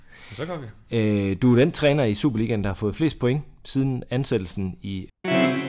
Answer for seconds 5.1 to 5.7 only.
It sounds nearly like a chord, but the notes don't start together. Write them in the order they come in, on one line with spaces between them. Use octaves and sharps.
F#3 E4 C#3 C4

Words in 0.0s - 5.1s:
Så gør vi. Øh, du er den træner i Superligaen, der har fået flest point siden ansættelsen i